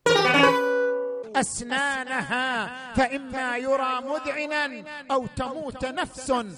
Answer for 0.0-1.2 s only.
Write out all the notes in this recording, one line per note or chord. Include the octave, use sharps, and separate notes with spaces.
A#4
G4
B3
C#4
B4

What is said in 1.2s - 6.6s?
أسنانها فإما يرى مذعنا أو تموت نفس